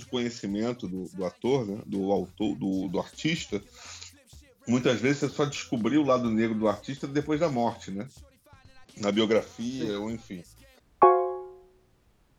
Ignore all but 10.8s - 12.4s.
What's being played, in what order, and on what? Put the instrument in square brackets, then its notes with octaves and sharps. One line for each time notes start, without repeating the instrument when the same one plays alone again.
[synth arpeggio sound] F#4 C5 F5 G#5 C6 C#6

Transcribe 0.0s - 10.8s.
de conhecimento do, do ator, né, do autor, do, do artista. Muitas vezes você só descobriu o lado negro do artista depois da morte, né? Na biografia, ou enfim.